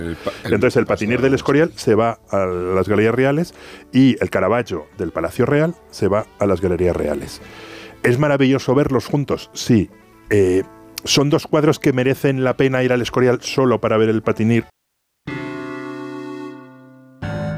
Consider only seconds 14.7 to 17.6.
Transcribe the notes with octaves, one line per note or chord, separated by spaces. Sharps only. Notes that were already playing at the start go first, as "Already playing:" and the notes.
C3 D4 F#4
G#1 F2 A2 D5 F#5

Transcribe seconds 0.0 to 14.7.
el pa- el Entonces, el Patinir de del Escorial se va a las Galerías Reales y el Caravaggio del Palacio Real se va a las Galerías Reales. ¿Es maravilloso verlos juntos? Sí. Eh, ¿Son dos cuadros que merecen la pena ir al Escorial solo para ver el Patinir